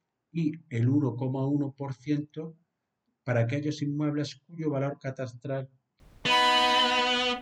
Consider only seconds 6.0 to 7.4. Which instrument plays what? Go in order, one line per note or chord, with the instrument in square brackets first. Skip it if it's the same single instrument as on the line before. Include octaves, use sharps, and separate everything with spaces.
[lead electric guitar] B3 [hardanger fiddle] D#4 B5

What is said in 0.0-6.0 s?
y el 1,1% para aquellos inmuebles cuyo valor catastral